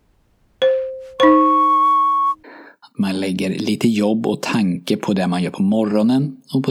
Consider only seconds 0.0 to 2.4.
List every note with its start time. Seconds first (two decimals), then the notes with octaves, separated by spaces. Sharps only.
0.62 C5
1.20 D#4 C5 C#6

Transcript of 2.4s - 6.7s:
att man lägger lite jobb och tanke på det man gör på morgonen och på